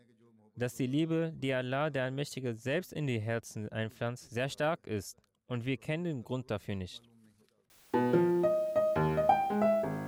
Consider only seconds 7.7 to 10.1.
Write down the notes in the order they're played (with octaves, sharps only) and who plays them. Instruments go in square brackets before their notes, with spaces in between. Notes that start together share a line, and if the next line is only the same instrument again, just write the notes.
[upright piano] B2
F3
D#5
D#5
D#2
D#5
G5
G#3
E5
G#1